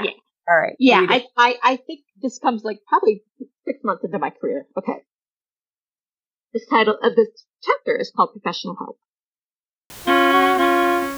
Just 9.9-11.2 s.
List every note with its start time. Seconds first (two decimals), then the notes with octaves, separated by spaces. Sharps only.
10.07 C#4 F4
10.33 F#4
10.58 C#4 F4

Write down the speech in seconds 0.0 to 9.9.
yeah. All right. Yeah. I, I, I think this comes like probably six months into my career. Okay. This title of this chapter is called Professional Help.